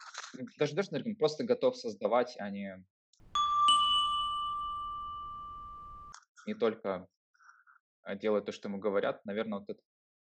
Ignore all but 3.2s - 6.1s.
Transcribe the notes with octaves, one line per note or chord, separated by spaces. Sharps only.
D6
F#7